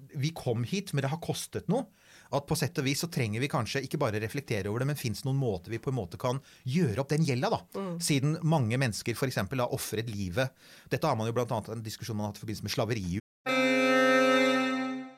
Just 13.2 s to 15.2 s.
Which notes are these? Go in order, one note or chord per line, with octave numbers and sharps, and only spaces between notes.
C#3 C4